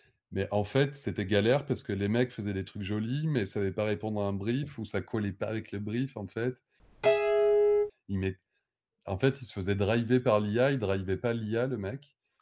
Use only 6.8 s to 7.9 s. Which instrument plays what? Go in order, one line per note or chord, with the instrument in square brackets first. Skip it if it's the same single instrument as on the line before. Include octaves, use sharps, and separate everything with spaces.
[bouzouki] G#4 E5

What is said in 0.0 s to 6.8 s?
Mais en fait, c'était galère parce que les mecs faisaient des trucs jolis, mais ne savaient pas répondre à un brief ou ça collait pas avec le brief, en fait.